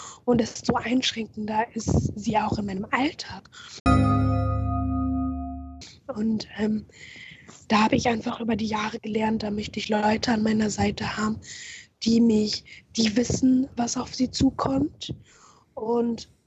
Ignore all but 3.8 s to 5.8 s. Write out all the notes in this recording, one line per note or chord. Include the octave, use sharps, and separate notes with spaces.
D2 G#2 C4 F5 D#6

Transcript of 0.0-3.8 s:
und desto einschränkender ist sie auch in meinem Alltag.